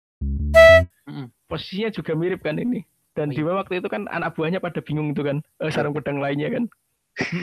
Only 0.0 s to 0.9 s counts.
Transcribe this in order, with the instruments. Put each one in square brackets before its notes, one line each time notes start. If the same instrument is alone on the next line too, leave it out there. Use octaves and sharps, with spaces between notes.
[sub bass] C#2
D2
[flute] E5
[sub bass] F2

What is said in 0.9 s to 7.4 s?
Mm-mm. posisinya juga mirip kan ini dan Oh, iya. Bima waktu itu kan anak buahnya pada bingung itu kan eh, sarung pedang lainnya kan